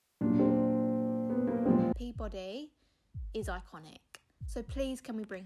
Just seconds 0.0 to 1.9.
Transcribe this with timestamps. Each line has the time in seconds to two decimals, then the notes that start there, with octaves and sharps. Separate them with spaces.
0.21 A#2 F#3 D4
0.39 C4
1.30 B3
1.47 A#3
1.65 A#2 F3 G#3 C4